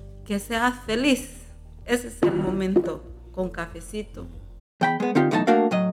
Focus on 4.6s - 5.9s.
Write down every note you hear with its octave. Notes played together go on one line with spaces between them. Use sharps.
E2 G5 B5
G#3 B3
D3 C4 D#4 F4 G4
B1 E3 A3 D#4 D#5 A5
A3 A#3 D4 F#4 A#4 F5
A2 F#3 D#5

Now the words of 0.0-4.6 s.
Que seas feliz. Ese es el momento con cafecito.